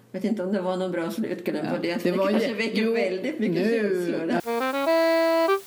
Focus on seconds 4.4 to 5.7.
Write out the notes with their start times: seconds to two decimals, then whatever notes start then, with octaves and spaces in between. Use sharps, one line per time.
4.46 A#3
4.60 C4
4.73 C#4
4.86 E4
5.48 G4